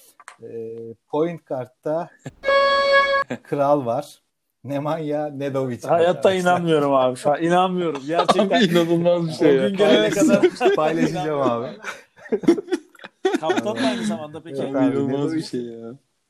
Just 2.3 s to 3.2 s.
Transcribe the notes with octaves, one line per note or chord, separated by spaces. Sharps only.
C#5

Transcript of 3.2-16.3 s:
Kral var. Nemanja Nedovic. Hayatta inanmıyorum abi. Şu an inanmıyorum. Gerçekten. Abi inanılmaz bir o şey ya. gün gelene kadar Paylaşacağım abi. Kaptan da aynı zamanda peki. Yok Abi inanılmaz bir şey ya.